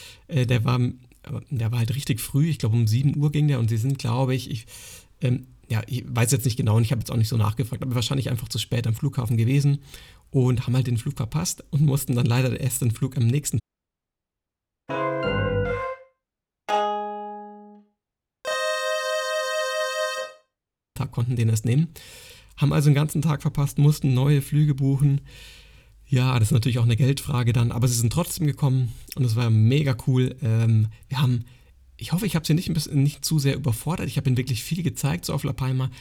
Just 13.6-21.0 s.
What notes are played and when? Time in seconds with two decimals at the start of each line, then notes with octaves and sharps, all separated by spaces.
14.89 C#3 E4 B4 C5
15.23 G#1 G2 B4 F6
15.65 C5 F5
16.69 G#3 G#4
18.45 C5 D#5